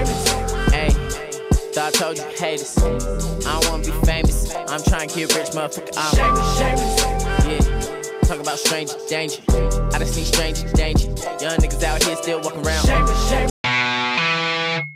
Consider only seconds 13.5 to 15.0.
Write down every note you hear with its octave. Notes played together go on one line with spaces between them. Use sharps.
B2
E3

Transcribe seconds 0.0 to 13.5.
Hey, thought I told you haters. I don't wanna be famous. I'm trying to get rich, motherfucker. I'm yeah. Talk about stranger danger. I just need stranger danger. Young niggas out here still walking around.